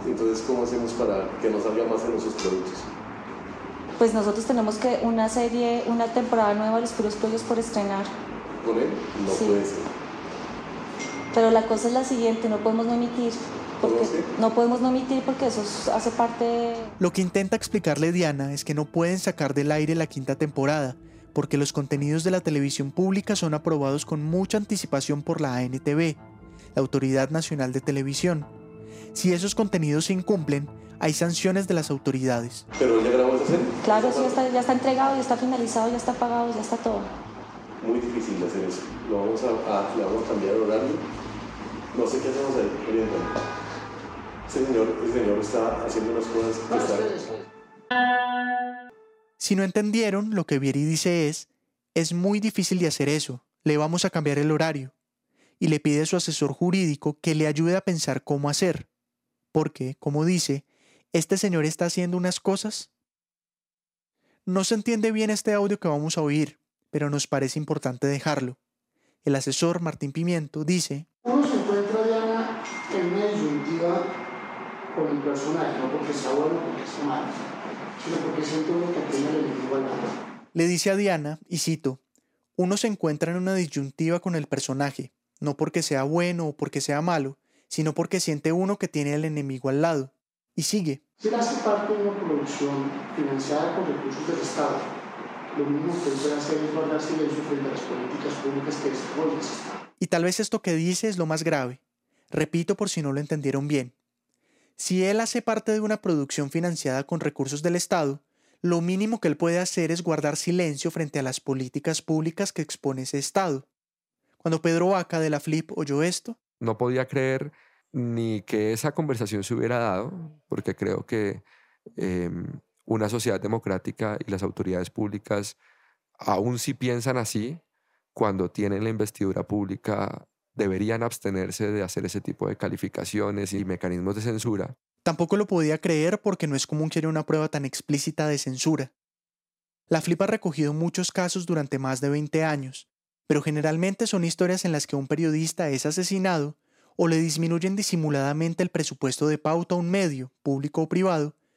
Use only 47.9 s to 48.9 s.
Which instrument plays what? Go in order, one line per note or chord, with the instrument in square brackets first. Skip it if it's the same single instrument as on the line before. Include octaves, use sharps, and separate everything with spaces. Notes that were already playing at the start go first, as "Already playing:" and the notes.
[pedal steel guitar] B3